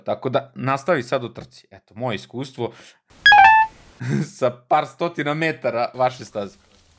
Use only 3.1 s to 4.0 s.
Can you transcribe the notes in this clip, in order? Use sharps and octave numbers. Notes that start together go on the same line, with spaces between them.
G#6
G#5
G5
A5